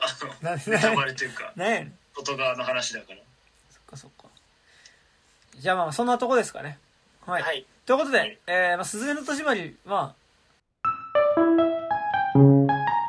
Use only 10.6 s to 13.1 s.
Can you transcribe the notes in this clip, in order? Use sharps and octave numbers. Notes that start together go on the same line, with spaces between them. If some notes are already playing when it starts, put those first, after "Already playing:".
E6
D5
E4
E5
G#5
G5
C#3
G#5
A#5